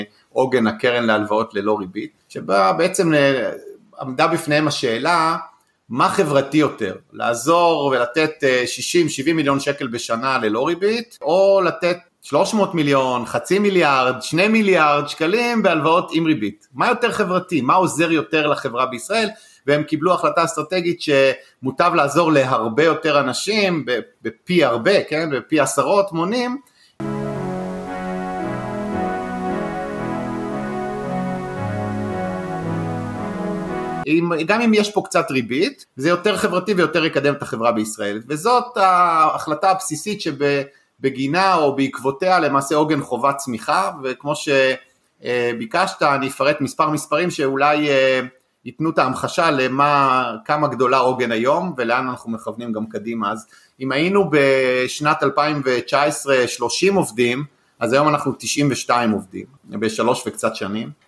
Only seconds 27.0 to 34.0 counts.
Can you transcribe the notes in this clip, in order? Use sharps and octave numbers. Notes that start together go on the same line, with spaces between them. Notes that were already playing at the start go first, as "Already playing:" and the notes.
Already playing: C#3 G#3 E4
F#2 C#3 F#3
F#2 F#3 C#4 F#4
B2 G#3 E4
F#2 F#3 B3 F#4
E3 G#3 C#4 F#4
B2 G#3 B3 E4
C#3 G#3 B3 F#4
C#3 F#3 B3 F#4
G#2 G#3 C#4 F#4
F#2 E3 C#4 F#4
G#2 E3 B3
F#2 E3 G#3
E3 B3 F#4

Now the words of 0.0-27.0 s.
עוגן הקרן להלוואות ללא ריבית, שבה בעצם עמדה בפניהם השאלה מה חברתי יותר, לעזור ולתת 60-70 אה, מיליון שקל בשנה ללא ריבית, או לתת 300 מיליון, חצי מיליארד, 2 מיליארד שקלים בהלוואות עם ריבית. מה יותר חברתי? מה עוזר יותר לחברה בישראל? והם קיבלו החלטה אסטרטגית שמוטב לעזור להרבה יותר אנשים, בפי הרבה, כן? בפי עשרות מונים,